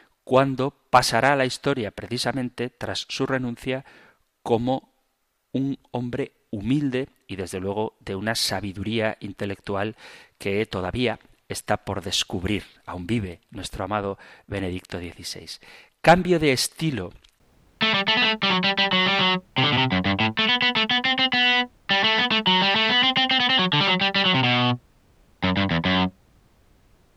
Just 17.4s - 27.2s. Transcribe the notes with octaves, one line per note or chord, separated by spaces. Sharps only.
A3
G3
A3
B3
A3
G3
F#3
G3
G3
F#3
G3
F#3
C3
D3
B2
C3
F#2
G2
A2
A3
B3
B3
A3
B3
C4
C4
B3
G3
A3
B3
A3
F#3
G3
A3
B3
C4
C4
C4
B3
C4
F#3
D3
G3
F#3
G3
G3
F#3
C3
B2
F#2
G2
E2
F#2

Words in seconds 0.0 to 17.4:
cuando pasará a la historia precisamente tras su renuncia como un hombre humilde y desde luego de una sabiduría intelectual que todavía está por descubrir, aún vive nuestro amado Benedicto XVI. Cambio de estilo